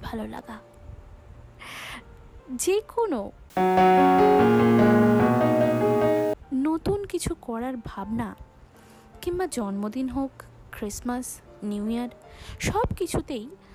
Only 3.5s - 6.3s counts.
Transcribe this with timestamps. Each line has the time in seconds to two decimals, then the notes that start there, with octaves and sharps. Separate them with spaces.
3.57 F#3
3.77 F#3
3.97 C#4
4.18 G#4
4.39 A#2
4.59 A#2
4.79 G#3
5.00 A#2
5.19 B2
5.41 D#4
5.61 D#4
5.81 G#4
6.01 D#4